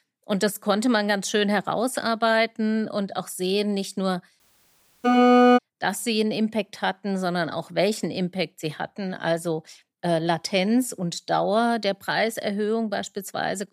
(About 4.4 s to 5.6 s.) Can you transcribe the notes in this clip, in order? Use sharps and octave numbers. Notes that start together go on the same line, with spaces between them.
B3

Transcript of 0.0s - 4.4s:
Und das konnte man ganz schön herausarbeiten und auch sehen, nicht nur,